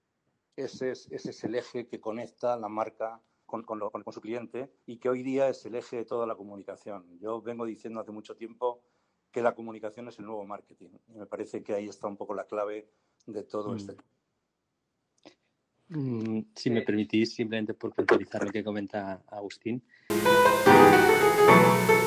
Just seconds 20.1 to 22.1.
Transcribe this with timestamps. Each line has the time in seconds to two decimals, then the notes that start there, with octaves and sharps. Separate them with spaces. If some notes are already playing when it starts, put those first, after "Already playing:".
Already playing: A2 F3 G#3
20.25 B4
20.45 C5
20.66 G#2 D#3 G#3 B3 G4
20.75 G#4
20.84 G4
20.93 F#4
21.09 A4
21.20 G#4
21.38 G#4
21.48 B2 F#3 A3 A4
21.89 A4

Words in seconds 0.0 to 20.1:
ese es, ese es el eje que conecta la marca con, su cliente y que hoy día es el eje de toda la comunicación. Yo vengo diciendo hace mucho tiempo que la comunicación es el nuevo marketing y me parece que ahí está un poco la clave de todo mm. este. Mm, si me permitís, simplemente por puntualizar lo que comenta Agustín,